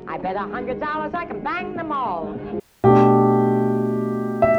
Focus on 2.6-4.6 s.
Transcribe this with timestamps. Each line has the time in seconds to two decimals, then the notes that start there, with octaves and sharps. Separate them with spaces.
2.84 B2 A3 D4 G4
4.42 E5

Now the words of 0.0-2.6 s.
I bet a hundred dollars I can bang them all.